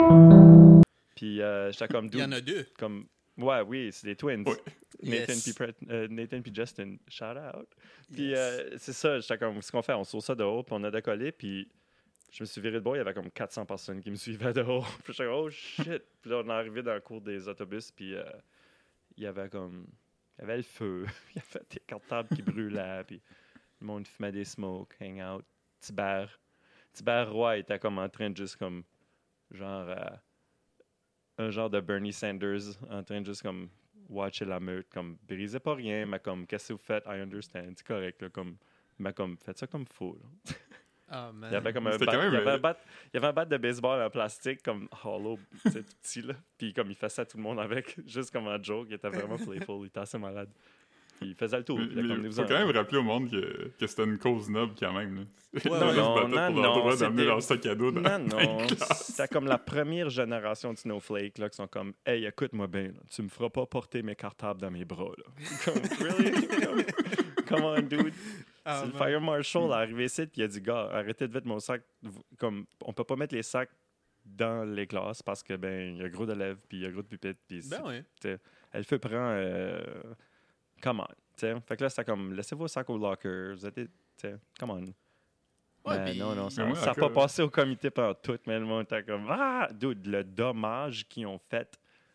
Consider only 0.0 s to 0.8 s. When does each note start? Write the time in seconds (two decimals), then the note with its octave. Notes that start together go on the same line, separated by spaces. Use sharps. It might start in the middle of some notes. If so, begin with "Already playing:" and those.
Already playing: E4
0.10 E3
0.31 G3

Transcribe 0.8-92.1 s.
Puis euh, j'étais comme, Il y en a deux. comme, ouais, oui, c'est des twins. Nathan Yes. puis Pret- euh, Nathan puis Justin, shout out. Puis Yes. euh, c'est ça, j'étais comme, ce qu'on fait, on saute ça dehors, puis on a décollé, puis je me suis viré de bord, il y avait comme 400 personnes qui me suivaient dehors. puis j'étais comme, oh shit. puis là, on est arrivé dans le cours des autobus, puis euh, il y avait comme, il y avait le feu, il y avait des cartables qui brûlaient, puis le monde fumait des smokes, hang out. Tibère, Tibère Roy était comme en train de juste comme, genre, euh, un genre de Bernie Sanders, en train de juste comme watcher la meute, comme brisez pas rien, mais comme qu'est-ce que vous faites, I understand, c'est correct, là, comme, mais comme faites ça comme faux. là. Ah, man. Il y avait comme un C'était bat, quand même, il y avait un bat, il y avait un bat de baseball en plastique comme hollow, tout petit là, puis comme il faisait tout le monde avec, juste comme un joke, il était vraiment playful, il était assez malade. Puis il faisait le tour. Mais, il mais faut en- quand même rappeler au monde que, que c'était une cause noble quand même. Là. Ouais, Ils ouais. se Non, battaient non, pour leur non, droit d'amener c'était- leur sac à dos dans Non, non. C'est comme la première génération de Snowflake là, qui sont comme Hey, écoute-moi bien, là, tu me feras pas porter mes cartables dans mes bras. Là. Comme, really? Come on, dude. Ah, c'est le fire marshal est arrivé ici puis il a dit Gars, arrêtez de mettre mon sac. Comme, on peut pas mettre les sacs dans les classes parce que ben il y a gros d'élèves puis il y a gros de pupitres puis Ben oui. elle fait prend euh, come on tu sais. fait que là c'était comme laissez vos sacs au locker vous êtes come on Ouais, puis- non, non, ça n'a pas passé au comité pendant tout, mais le monde était comme Ah, dude, le dommage qu'ils ont fait,